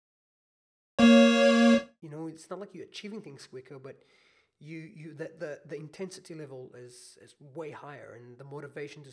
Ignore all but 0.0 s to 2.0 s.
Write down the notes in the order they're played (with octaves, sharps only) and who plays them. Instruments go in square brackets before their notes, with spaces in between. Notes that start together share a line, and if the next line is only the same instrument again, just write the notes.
[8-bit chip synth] A#3 C#5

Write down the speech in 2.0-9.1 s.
You know, it's not like you're achieving things quicker, but you you the the, the intensity level is is way higher, and the motivation to